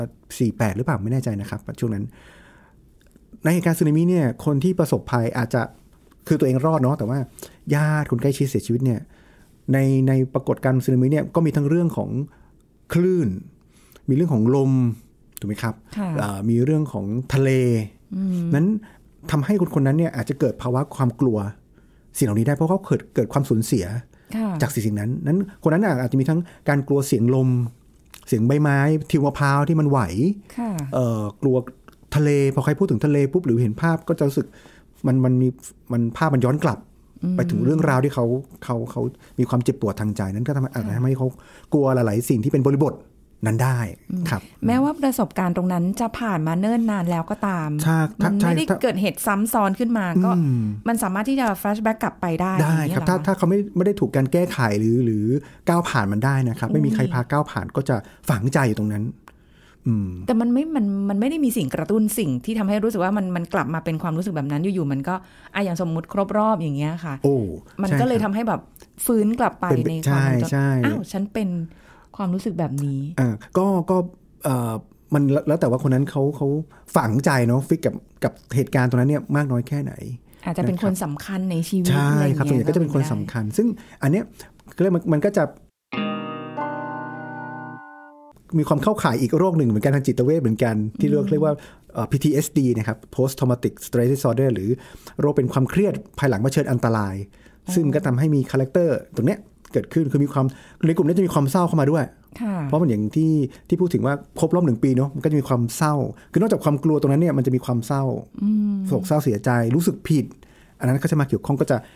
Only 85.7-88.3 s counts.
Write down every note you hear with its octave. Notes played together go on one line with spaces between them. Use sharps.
B2 D#3 G#3 C4 D4 A#4 D#6
D4 G5 A#5 C6 F#6